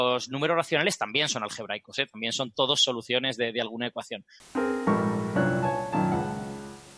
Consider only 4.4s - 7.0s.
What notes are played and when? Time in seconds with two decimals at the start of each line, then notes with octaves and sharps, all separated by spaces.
4.55 C4 G#4 A#4
4.87 A#1 G#2 G3 A4 A#4 C#6
5.35 C2 F#2 A#2 D4 C#5 F#6
5.62 C#5 G#5 A5
5.92 F#2 A#2 D#3 A5
6.12 C#2 F#5 A5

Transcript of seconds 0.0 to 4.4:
números racionales también son algebraicos, ¿eh? también son todos soluciones de, alguna ecuación,